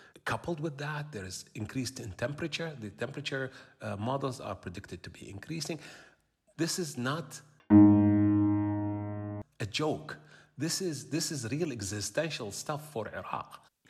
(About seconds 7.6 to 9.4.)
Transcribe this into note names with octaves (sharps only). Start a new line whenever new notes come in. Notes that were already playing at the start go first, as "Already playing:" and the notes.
G#2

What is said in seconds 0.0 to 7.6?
Coupled with that, there is increased in temperature. The temperature uh, models are predicted to be increasing. This is not